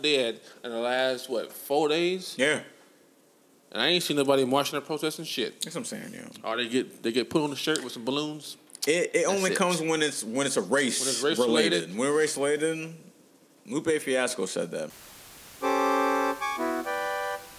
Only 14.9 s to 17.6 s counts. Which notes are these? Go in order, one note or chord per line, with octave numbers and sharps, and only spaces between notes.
C#4 G4 A4 C5 D6
G#5 C#6 D6
B3 E4 F#4
B4 D5 G5